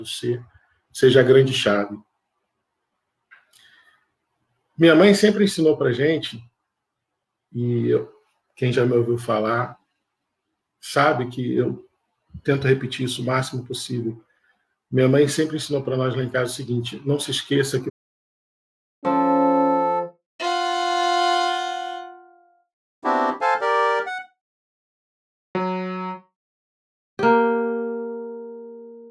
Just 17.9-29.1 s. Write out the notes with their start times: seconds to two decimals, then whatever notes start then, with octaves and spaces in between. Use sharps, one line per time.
19.05 F3 C#4 A4
20.40 F4 F#5
23.04 B3 C4 D4 E4 F#4 G4
23.41 A4 C5 F5 G#5 A5
23.61 G4 A#4 D5
24.07 F#5
25.55 F#3
27.19 A#3 G4